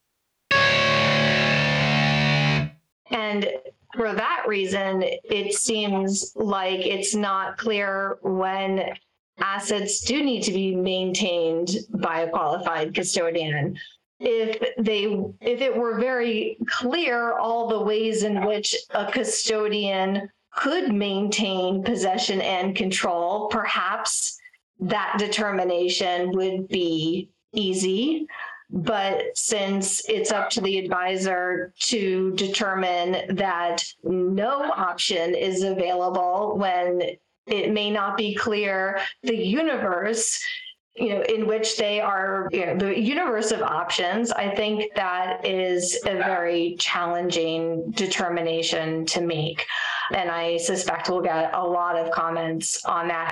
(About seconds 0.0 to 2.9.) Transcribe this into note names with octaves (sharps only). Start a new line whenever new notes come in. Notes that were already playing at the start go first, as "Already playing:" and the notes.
D2 C#5